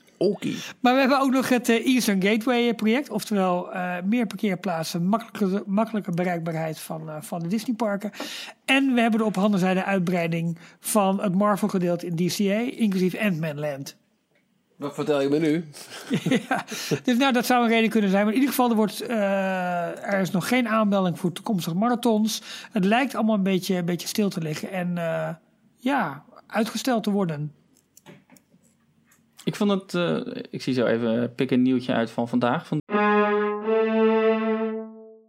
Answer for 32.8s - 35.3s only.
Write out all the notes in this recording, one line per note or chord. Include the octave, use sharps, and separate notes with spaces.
G#3
A3